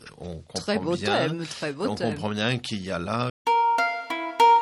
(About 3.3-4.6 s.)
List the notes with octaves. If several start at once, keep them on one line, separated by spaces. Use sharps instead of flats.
A#4
F5
E4
A#4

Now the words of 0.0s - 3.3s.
on comprend très beau bien, thème, très beau on comprend bien qu'il y a là